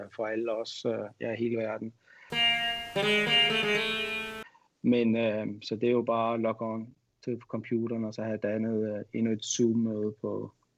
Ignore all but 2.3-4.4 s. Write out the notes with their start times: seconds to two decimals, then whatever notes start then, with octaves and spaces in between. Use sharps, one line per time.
2.32 A#3
2.96 G3
3.02 G#3
3.27 A#3
3.50 A3
3.63 G#3
3.75 A3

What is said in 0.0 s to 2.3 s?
for alle os, uh, ja, hele verden.